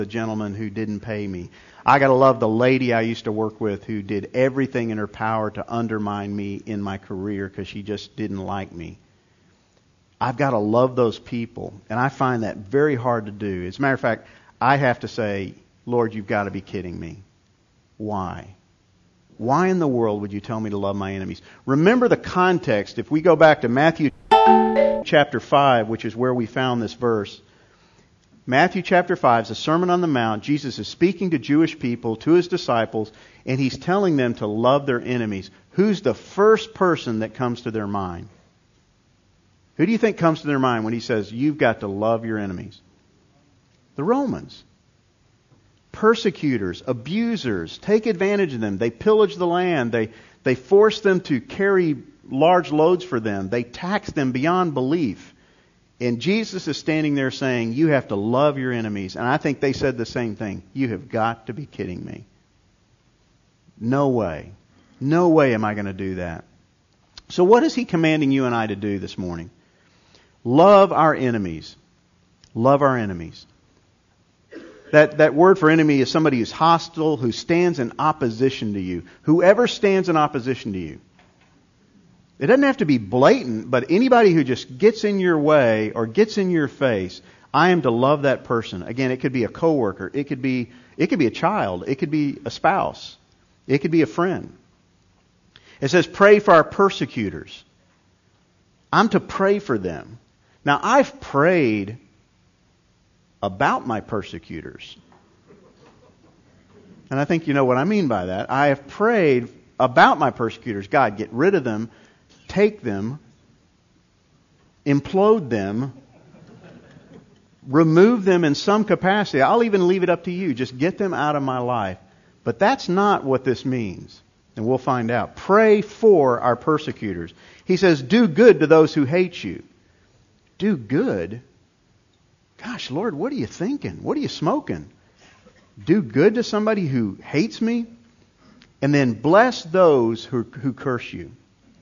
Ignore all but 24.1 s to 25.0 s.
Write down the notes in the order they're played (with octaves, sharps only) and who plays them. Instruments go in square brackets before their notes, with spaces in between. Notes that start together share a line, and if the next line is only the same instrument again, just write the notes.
[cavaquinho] A4 [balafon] E5 G5 A5
[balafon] A3 F#4 G5
C#5 D5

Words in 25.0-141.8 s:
chapter 5, which is where we found this verse, Matthew chapter 5 is a Sermon on the Mount. Jesus is speaking to Jewish people, to his disciples, and he's telling them to love their enemies. Who's the first person that comes to their mind? Who do you think comes to their mind when he says, You've got to love your enemies? The Romans. Persecutors, abusers, take advantage of them. They pillage the land. They, they force them to carry large loads for them. They tax them beyond belief. And Jesus is standing there saying, You have to love your enemies. And I think they said the same thing. You have got to be kidding me. No way. No way am I going to do that. So, what is he commanding you and I to do this morning? Love our enemies. Love our enemies. That, that word for enemy is somebody who's hostile, who stands in opposition to you. Whoever stands in opposition to you. It doesn't have to be blatant, but anybody who just gets in your way or gets in your face, I am to love that person. Again, it could be a coworker, it could be it could be a child, it could be a spouse, it could be a friend. It says pray for our persecutors. I'm to pray for them. Now, I've prayed about my persecutors. And I think you know what I mean by that. I have prayed about my persecutors. God, get rid of them, take them, implode them, remove them in some capacity. I'll even leave it up to you. Just get them out of my life. But that's not what this means. And we'll find out. Pray for our persecutors. He says, do good to those who hate you do good. Gosh, Lord, what are you thinking? What are you smoking? Do good to somebody who hates me, and then bless those who, who curse you.